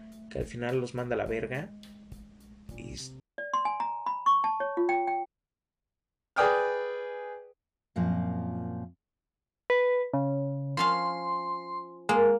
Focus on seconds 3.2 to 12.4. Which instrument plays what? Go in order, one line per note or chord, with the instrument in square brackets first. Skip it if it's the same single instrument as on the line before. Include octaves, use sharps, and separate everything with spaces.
[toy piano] D5
C6
G#5
A#5
B5
C#6
A5
C#5
F4
G5
G5
[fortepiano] G#4 B4 D5 G5 D#6 F6
[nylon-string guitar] F#2 A#2 F3 C4
[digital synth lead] B4
C#3
[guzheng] F3 C#4 F5 [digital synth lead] C6
[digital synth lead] G#3 [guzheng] A#3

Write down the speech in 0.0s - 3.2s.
que al final los manda a la verga, es